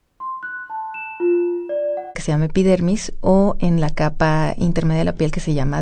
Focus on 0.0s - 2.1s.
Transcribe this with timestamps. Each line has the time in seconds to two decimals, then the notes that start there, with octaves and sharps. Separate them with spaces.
0.20 C6
0.43 F#6
0.70 A5
0.94 E7
1.20 F4
1.69 D5
1.97 F#5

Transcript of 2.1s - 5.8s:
que se llama epidermis o en la capa intermedia de la piel que se llama